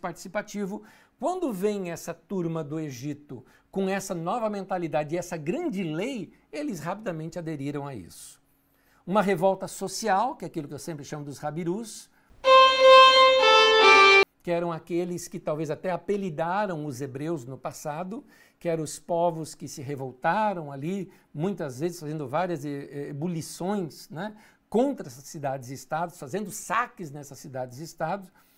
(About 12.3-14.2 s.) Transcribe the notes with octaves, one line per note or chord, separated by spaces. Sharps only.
C5
C5
A4
G4